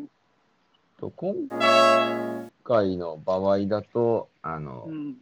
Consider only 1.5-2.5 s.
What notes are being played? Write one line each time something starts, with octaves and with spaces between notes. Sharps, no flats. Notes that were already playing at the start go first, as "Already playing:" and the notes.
Already playing: A#2 G#3 C#4
C#5 E5